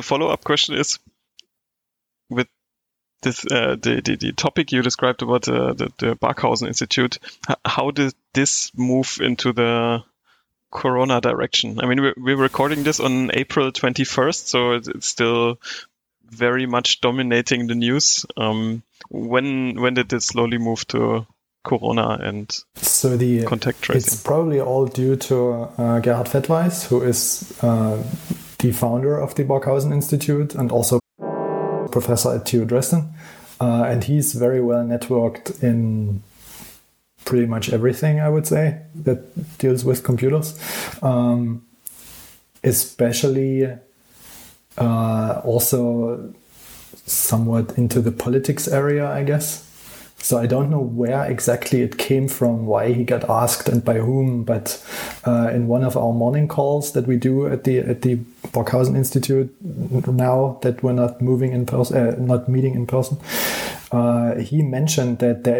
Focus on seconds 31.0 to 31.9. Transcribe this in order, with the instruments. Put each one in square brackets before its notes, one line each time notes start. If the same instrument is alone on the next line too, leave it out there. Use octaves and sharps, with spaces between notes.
[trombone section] D#3 E3 F#3 G3 A3 C#4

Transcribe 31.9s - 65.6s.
professor at TU Dresden. Uh, and he's very well networked in pretty much everything, I would say, that deals with computers. Um, especially uh, also somewhat into the politics area, I guess. So I don't know where exactly it came from, why he got asked, and by whom. But uh, in one of our morning calls that we do at the at the Barkhausen Institute now that we're not moving in person, uh, not meeting in person, uh, he mentioned that there